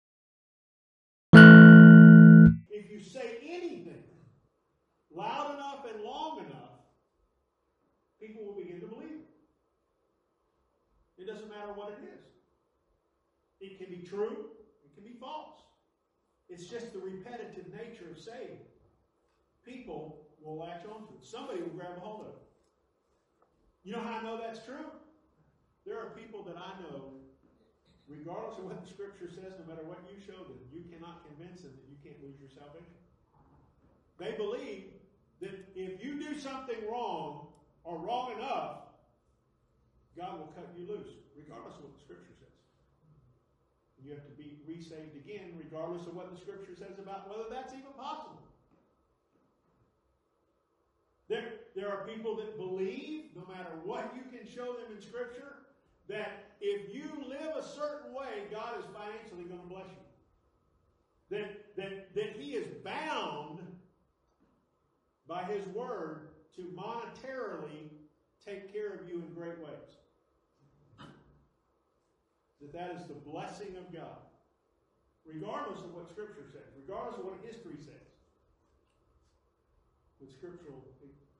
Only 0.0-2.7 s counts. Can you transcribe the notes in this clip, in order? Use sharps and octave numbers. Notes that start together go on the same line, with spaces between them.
E3 A3 F6 F#6